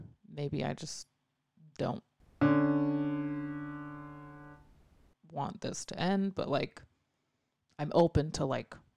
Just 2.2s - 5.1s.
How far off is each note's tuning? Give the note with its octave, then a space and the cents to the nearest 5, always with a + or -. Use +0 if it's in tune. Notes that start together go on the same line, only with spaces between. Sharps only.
D3 +0 C#4 +0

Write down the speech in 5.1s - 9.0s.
want this to end but like i'm open to like